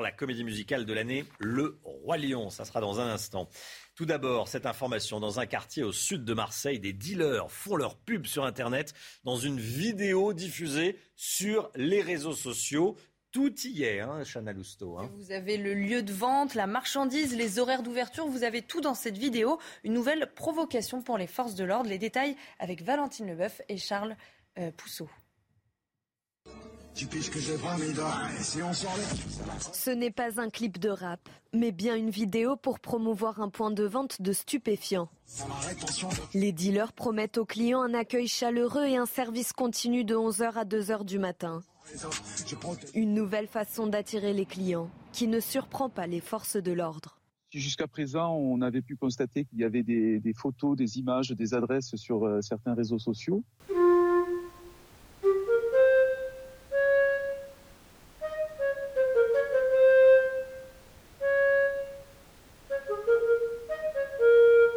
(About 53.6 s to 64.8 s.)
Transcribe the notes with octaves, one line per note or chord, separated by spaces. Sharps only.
G4
F4
G4
A#4
C5
C#5
D#5
C#5
C5
A#4
C#5
C5
C5
C#5
C#5
G#4
A#4
A#4
D#5
C#5
A#4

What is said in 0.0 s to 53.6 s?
la comédie musicale de l'année Le Roi Lion. Ça sera dans un instant. Tout d'abord, cette information, dans un quartier au sud de Marseille, des dealers font leur pub sur Internet dans une vidéo diffusée sur les réseaux sociaux. Tout y est, hein, Chana Lousteau. Hein. Vous avez le lieu de vente, la marchandise, les horaires d'ouverture. Vous avez tout dans cette vidéo. Une nouvelle provocation pour les forces de l'ordre. Les détails avec Valentine Leboeuf et Charles euh, Pousseau. Ce n'est pas un clip de rap, mais bien une vidéo pour promouvoir un point de vente de stupéfiants. Les dealers promettent aux clients un accueil chaleureux et un service continu de 11h à 2h du matin. Une nouvelle façon d'attirer les clients qui ne surprend pas les forces de l'ordre. Jusqu'à présent, on avait pu constater qu'il y avait des, photos, des images, des adresses sur euh, certains réseaux sociaux